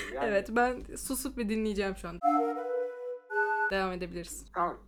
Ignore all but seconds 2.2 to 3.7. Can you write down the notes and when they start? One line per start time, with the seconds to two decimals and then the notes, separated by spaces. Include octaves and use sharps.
2.23 D4 F5 F#5 E6
2.38 A#4
2.55 B4
3.31 G#4 A5 F#6